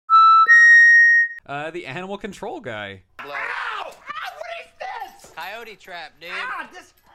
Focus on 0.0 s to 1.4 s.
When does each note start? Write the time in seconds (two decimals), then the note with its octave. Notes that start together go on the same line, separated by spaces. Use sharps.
0.11 E6
0.48 A#6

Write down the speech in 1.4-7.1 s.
uh, the animal control guy. Ow! What is this? Coyote trap, dude. Ah, this hurt.